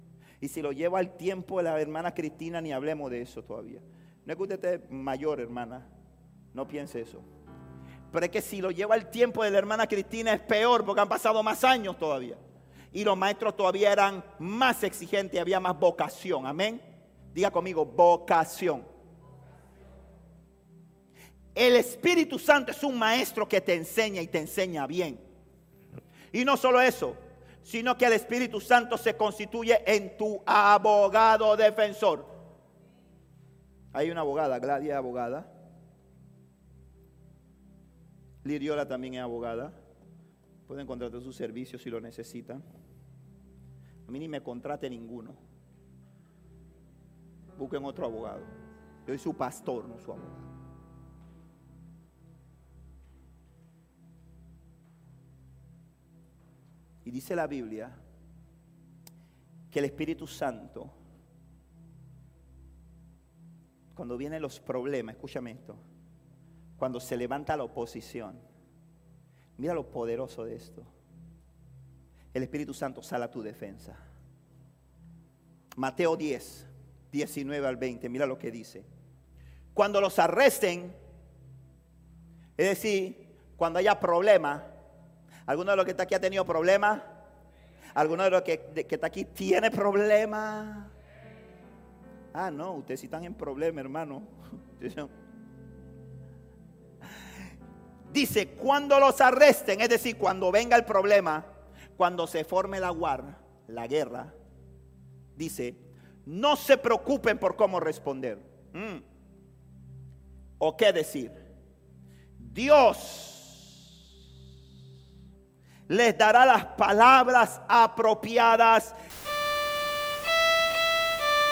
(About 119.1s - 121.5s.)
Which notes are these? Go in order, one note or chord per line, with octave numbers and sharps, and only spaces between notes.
D5
E5
E5
D5